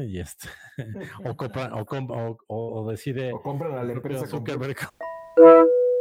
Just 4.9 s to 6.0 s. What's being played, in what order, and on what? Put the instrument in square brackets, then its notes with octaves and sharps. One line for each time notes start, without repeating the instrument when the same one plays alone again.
[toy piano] E5 B5
[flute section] E4 [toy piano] B4